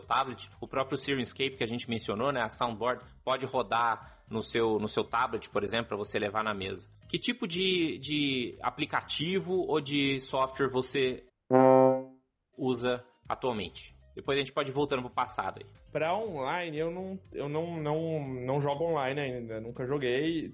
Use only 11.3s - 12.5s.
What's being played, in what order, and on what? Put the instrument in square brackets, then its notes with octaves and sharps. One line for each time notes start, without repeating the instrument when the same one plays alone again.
[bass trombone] C3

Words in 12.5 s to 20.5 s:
usa atualmente? Depois a gente pode ir voltando pro passado aí. Pra online, eu não, eu não, não, não jogo online ainda. Nunca joguei.